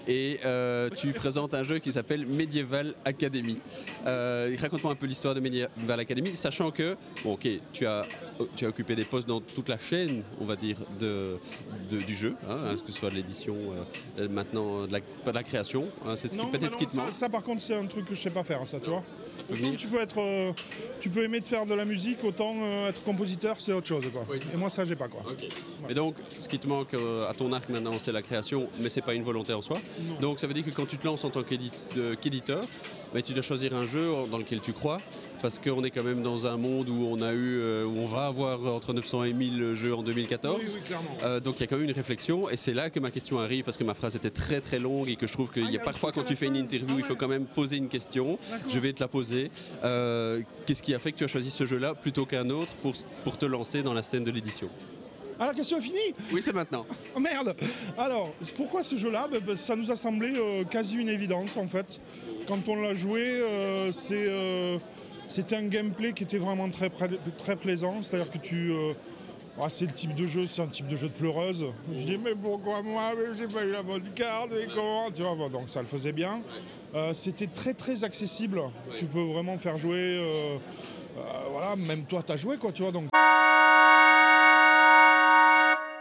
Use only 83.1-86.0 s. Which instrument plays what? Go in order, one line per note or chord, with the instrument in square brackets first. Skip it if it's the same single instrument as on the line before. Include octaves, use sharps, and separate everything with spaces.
[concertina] D#4 C#5 F#5 A#5 C#6